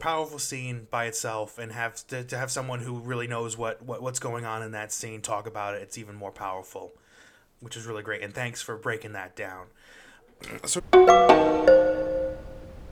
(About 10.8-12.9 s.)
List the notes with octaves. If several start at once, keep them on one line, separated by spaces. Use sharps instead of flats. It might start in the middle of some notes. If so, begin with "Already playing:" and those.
F#4
B4 F5 D6
D#3 A5
C5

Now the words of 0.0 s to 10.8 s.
powerful scene by itself and have to, to have someone who really knows what, what what's going on in that scene talk about it it's even more powerful which is really great and thanks for breaking that down so